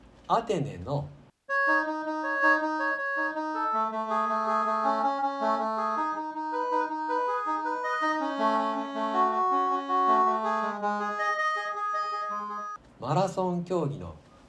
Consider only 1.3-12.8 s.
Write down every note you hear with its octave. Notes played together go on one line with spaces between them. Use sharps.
C#5
D#4
D#4
D#4
C#5
D#4
D#4
C#5
C#5
D#4
D#4
A4
A3
A3
G#4
A3
G#4
A3
C#4
C#4
C#4
A3
A3
G#4
D#4
D#4
D#4
B4
D#4
D#4
B4
G#4
D#4
B4
D#5
D#4
C#4
A3
C#4
C#4
A3
F#4
F#4
C#4
C#4
F#4
A3
A3
G#4
G#3
G#3
G#4
D#5
D#5
G#4
G#4
D#5
G#4
G#3
G#4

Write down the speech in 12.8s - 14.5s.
マラソン競技の